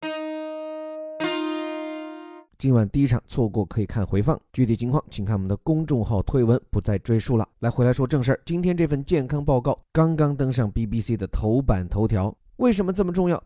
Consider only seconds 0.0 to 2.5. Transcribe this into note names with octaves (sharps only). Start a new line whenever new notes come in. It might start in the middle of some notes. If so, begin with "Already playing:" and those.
D#4
D#4 F4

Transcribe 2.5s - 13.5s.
今晚第一场错过可以看回放，具体情况请看我们的公众号推文，不再赘述了。来，回来说正事儿。今天这份健康报告刚刚登上 BBC 的头版头条，为什么这么重要？